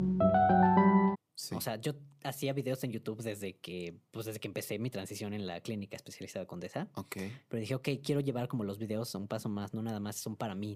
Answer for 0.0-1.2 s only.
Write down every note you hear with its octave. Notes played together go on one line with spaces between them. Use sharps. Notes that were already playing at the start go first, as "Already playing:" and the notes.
Already playing: C#2 F#3
G2 E5
F#5
F#3 G5
A5
G3 B5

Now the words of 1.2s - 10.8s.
Sí. O sea, yo hacía videos en YouTube desde que, pues desde que empecé mi transición en la clínica especializada Condesa. ok. Pero dije, ok, quiero llevar como los videos a un paso más, no nada más son para mí.